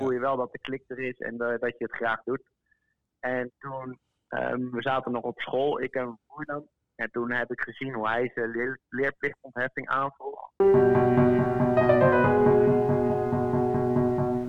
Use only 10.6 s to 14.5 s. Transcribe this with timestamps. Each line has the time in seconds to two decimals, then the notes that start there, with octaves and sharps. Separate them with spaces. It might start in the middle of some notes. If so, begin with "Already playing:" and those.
Already playing: G3 G4
10.74 B2
10.95 B2
11.17 B2
11.39 B2
11.60 B2
11.77 B2 D#5
11.89 D5
12.01 B2 C5
12.12 B4
12.24 B2 G#3 G#4
12.46 B2
12.67 B2
12.89 B2
13.10 B2
13.32 B2
13.53 B2
13.74 B2
13.96 B2
14.18 B2